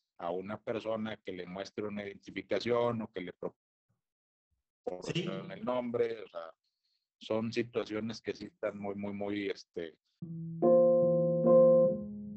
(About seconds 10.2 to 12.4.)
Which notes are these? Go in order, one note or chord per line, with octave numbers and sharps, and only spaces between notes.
E3
A#3 F4 C5
E3
A#3 F4 C5
G#3